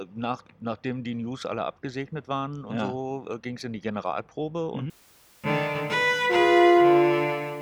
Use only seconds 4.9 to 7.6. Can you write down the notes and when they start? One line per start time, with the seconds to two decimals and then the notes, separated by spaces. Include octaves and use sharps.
5.44 D3 D#3
5.89 B4
6.31 F4 G#4 B4
6.82 D3